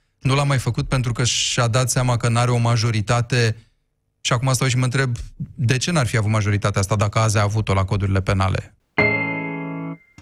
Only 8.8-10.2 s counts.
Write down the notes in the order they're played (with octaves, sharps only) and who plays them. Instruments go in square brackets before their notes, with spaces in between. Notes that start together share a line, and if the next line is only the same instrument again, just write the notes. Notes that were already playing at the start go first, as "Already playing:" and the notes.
[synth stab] A2 G#3 [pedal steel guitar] E3 C#4 A4 [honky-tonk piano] C7